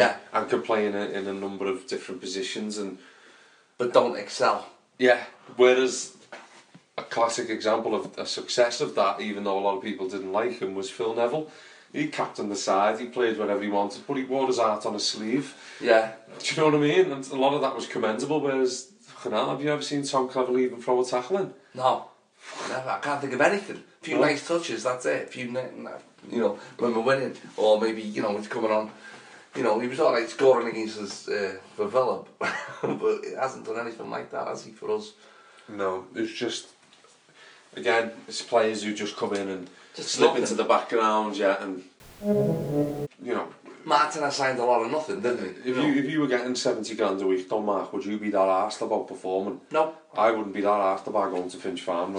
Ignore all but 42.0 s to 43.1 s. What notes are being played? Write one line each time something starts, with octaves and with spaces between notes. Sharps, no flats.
G#3
C#3
E3
A#2
D3